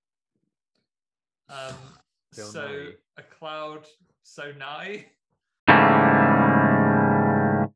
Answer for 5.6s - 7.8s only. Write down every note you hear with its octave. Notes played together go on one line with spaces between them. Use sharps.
G#2 C#3 E3 G3 A3 A#3